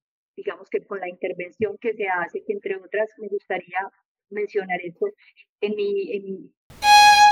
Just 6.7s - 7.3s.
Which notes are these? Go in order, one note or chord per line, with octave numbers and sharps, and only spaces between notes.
G#5